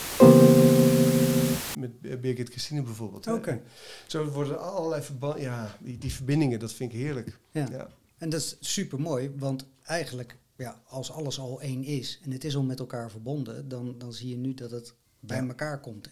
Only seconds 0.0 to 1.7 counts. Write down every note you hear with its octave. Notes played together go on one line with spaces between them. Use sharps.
C#3 E3 A#3 B3 G4 C5